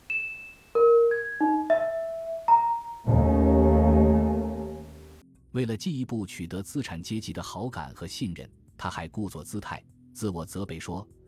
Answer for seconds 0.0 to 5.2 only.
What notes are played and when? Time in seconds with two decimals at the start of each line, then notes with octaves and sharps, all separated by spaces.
0.10 E7
0.75 A#4
1.11 G#6
1.41 D#4
1.70 E5
2.48 A#5
3.07 D#2 A3 A#3 C#4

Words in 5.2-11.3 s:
为了进一步取得资产阶级的好感和信任，他还故作姿态，自我责备说